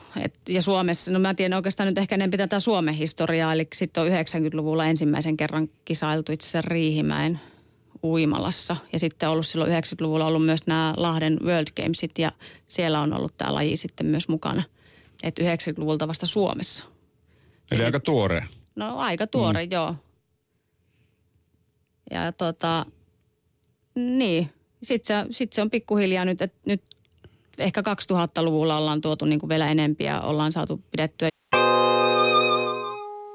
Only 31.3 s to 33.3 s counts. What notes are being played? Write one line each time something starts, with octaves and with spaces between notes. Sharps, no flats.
B2 G#4 C5 D#6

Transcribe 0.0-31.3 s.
Et, ja Suomessa, no mä tiedän oikeastaan nyt ehkä enemmän tätä Suomen historiaa, eli sitten on 90-luvulla ensimmäisen kerran kisailtu itse asiassa Riihimäen uimalassa. Ja sitten ollut silloin 90-luvulla ollut myös nämä Lahden World Gamesit ja siellä on ollut tämä laji sitten myös mukana. Että 90-luvulta vasta Suomessa. Eli aika tuore. No aika tuore, mm. joo. Ja tota, niin. Sitten se, sit se on pikkuhiljaa nyt, että nyt ehkä 2000-luvulla ollaan tuotu niin kuin vielä enempiä, ollaan saatu pidettyä.